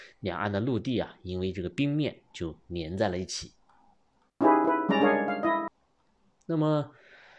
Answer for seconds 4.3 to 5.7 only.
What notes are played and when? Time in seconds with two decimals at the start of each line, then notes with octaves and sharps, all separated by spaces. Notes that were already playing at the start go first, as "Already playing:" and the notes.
4.41 C#4 D#4 E4 G4 G#4 B4
4.65 E4 B4
4.89 G3 G#3 C#4 D5 A#5
5.00 G#3 D4 G#4 A#4 C#5 F5
5.28 F5
5.43 E4 D#5